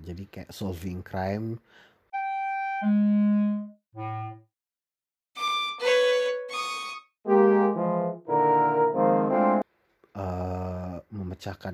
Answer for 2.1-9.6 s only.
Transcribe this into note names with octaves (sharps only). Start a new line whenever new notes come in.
G5
G#3
A2
D6
B4 C#5
C#6 D#6
G#3 A#3 G4
E3 F3 G#3
A#2 D3 D#3 E4 A#4
D#3 F3 G#3 A#3 C4
G#3 A3 C4 D4 E4 F4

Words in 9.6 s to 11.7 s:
uh, memecahkan